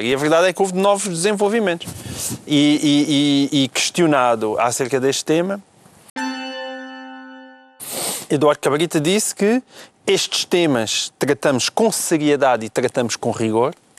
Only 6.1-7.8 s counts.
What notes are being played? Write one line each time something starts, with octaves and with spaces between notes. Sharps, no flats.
C4 A5 F#6